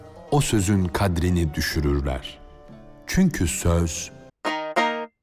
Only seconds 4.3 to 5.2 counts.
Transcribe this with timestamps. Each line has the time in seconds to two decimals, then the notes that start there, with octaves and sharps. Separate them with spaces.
4.45 D#3 A#3 D#4 A#4 D#5
4.76 D#3 A#3 D#4 A#4 D#5